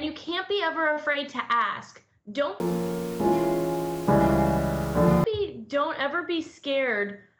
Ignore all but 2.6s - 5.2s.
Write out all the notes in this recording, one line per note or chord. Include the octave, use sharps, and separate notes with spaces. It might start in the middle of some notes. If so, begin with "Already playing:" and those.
Already playing: F3 A#3 C#4 F4 A4
E3 G#3 C#4 F4
C#2 C#3 E3 G3
D#2 D3 F3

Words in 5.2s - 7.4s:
be. Don't ever be scared